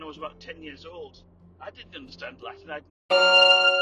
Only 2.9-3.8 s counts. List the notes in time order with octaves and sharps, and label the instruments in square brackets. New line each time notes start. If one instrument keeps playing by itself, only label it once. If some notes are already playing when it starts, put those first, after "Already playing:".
[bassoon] F#3 [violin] F6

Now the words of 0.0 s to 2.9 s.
I was about ten years old. I didn't understand Latin. I had